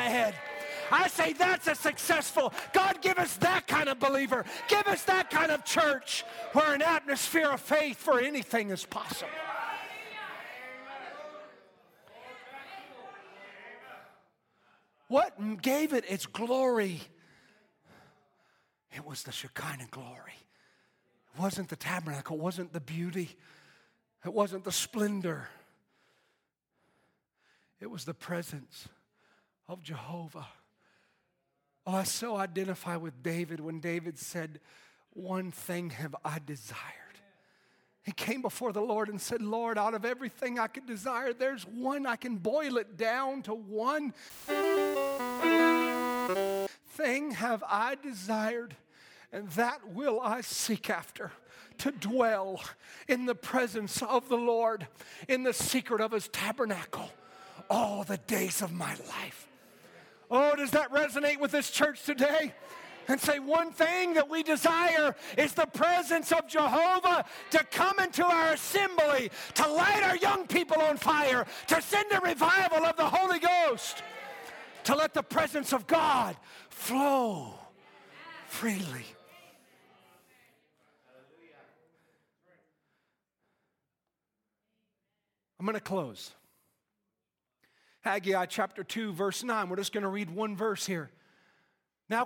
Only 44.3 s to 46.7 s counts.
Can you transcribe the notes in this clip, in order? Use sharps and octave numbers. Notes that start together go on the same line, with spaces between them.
D4 G4
E4
D4
C#4
B3
B3 E4
A3
B3
F#3
G3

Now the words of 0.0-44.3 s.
Ed. I say that's a successful. God, give us that kind of believer. Give us that kind of church where an atmosphere of faith for anything is possible. What gave it its glory? It was the Shekinah glory. It wasn't the tabernacle, it wasn't the beauty, it wasn't the splendor. It was the presence of Jehovah. Oh, I so identify with David when David said, One thing have I desired. He came before the Lord and said, Lord, out of everything I could desire, there's one, I can boil it down to one